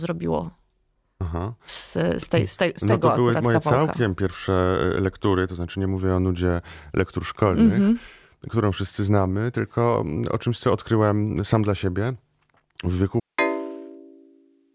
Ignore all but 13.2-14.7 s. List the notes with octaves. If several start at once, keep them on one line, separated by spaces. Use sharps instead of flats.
C#4 E4 G4 B4 D5 E5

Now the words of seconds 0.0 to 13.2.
zrobiło Aha. z, z, tej, z, tej, z No tego to były moje kawałka. całkiem pierwsze e, lektury, to znaczy nie mówię o nudzie lektur szkolnych, Mhm. którą wszyscy znamy, tylko mm, o czymś, co odkryłem sam dla siebie. W wieku